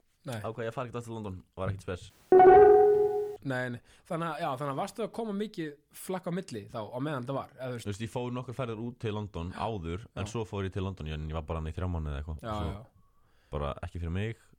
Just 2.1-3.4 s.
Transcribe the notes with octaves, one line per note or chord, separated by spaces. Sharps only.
F#4
F#5
G4
G#4